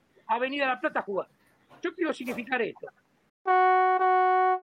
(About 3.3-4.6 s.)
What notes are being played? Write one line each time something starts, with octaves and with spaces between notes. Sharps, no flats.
F#4
F#4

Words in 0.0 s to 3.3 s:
a venir a La Plata a jugar. Yo quiero significar esto.